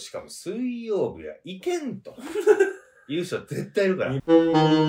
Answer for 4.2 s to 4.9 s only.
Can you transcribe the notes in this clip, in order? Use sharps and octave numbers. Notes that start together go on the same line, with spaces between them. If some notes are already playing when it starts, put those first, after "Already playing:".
E3
D#3
D#3